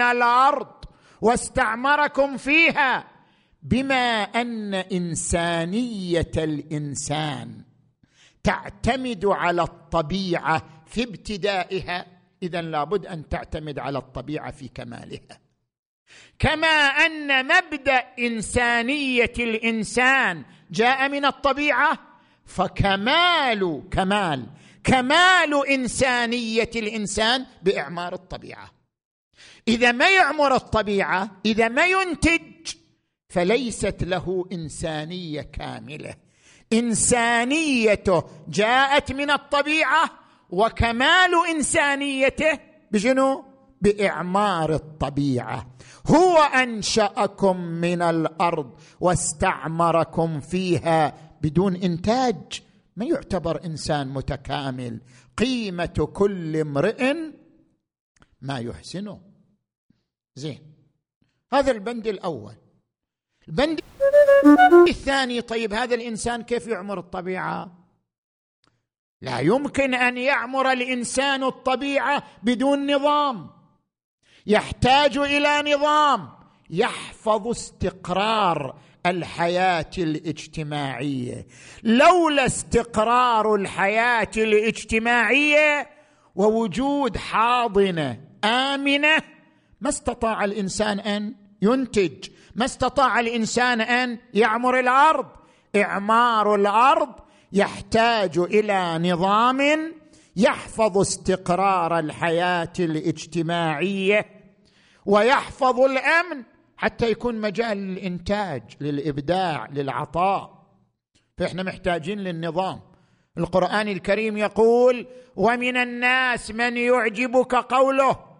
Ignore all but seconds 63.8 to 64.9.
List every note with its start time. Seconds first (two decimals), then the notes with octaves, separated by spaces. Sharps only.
64.01 C#5
64.12 D5
64.26 C#5
64.44 D4
64.57 F#5
64.71 F4